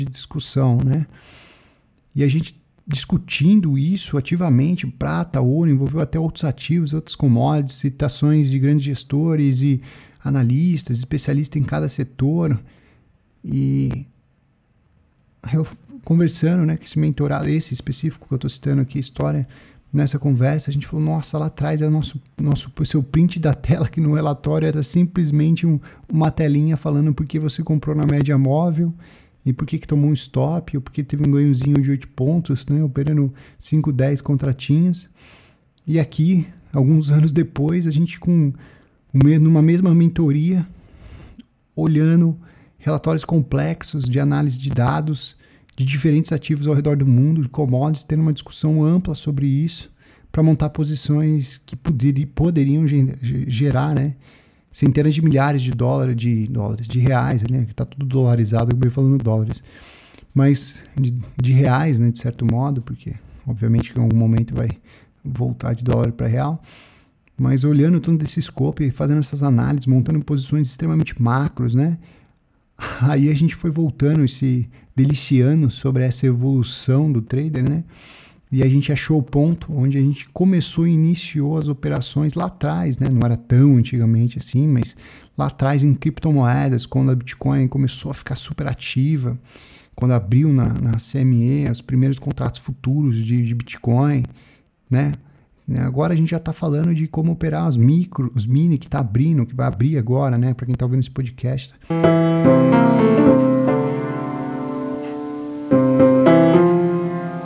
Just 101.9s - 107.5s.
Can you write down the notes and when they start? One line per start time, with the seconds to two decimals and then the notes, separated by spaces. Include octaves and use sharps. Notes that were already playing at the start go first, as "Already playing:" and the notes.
Already playing: E3 E4
102.04 E3 E4
102.44 C3 C4
102.72 A#3
102.99 A3
103.18 D4
103.26 C3 C4
103.67 D3 D4
105.71 C3 C4
105.99 C3 C4
106.26 E3 E4
106.53 F3 F4